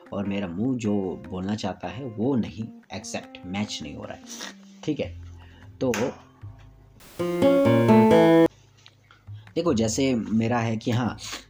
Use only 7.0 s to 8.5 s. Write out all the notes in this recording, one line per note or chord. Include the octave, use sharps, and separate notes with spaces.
F3
C#4
A#2
A3
E3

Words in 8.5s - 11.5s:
देखो जैसे मेरा है कि हाँ